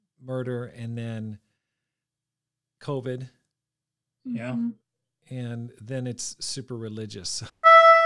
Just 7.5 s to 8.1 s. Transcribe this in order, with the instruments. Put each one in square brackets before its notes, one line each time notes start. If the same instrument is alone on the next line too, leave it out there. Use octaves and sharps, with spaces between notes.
[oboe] E5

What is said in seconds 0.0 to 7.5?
murder and then COVID. Yeah. And then it's super religious.